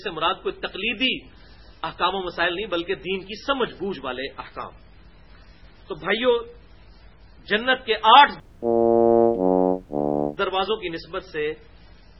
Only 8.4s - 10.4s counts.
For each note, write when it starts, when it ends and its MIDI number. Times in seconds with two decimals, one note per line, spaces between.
8.64 9.32 46
9.37 9.72 42
9.92 10.27 38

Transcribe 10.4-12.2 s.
دروازوں کی نسبت سے